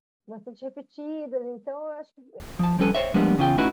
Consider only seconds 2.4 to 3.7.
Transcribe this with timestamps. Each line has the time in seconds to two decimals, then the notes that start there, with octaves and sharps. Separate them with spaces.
2.59 F3 A5
2.79 F3 G3 C#4 A4 B4
2.95 C5 C#5 E5
3.14 F3 G3 G#3 A#3 B3 D4
3.38 E2 C#3 F4 G5
3.58 A3 C#4 D#4 E4 F#4 B4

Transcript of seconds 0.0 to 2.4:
bastante repetidas, então eu acho que,